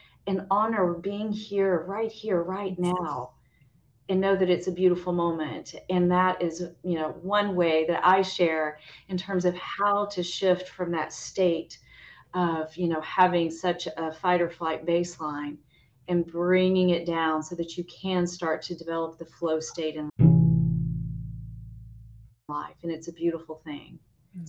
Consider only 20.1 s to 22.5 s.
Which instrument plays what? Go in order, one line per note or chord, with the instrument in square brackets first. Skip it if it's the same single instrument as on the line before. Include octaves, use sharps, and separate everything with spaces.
[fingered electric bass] A1 C3 E3 C#4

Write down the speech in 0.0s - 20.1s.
and honor being here, right here, right now, and know that it's a beautiful moment. And that is, you know, one way that I share in terms of how to shift from that state of, you know, having such a fight or flight baseline and bringing it down so that you can start to develop the flow state in